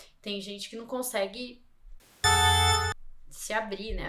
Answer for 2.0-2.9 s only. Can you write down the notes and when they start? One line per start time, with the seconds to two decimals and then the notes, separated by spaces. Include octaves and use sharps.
2.24 F2 G#4 A4 F#5 A6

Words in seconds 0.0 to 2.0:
tem gente que não consegue